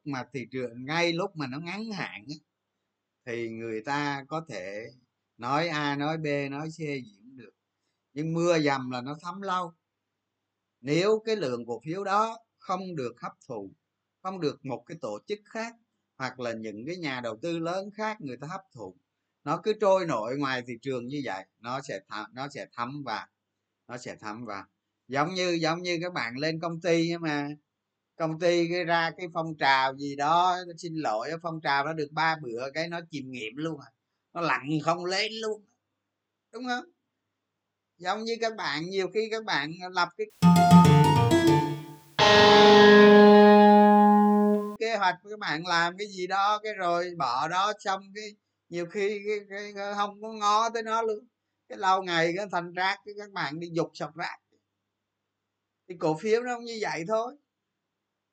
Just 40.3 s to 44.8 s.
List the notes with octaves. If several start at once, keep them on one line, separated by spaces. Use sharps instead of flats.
F3
F5
F3
D3
A#5
A#2
E4
D3
G#3 A4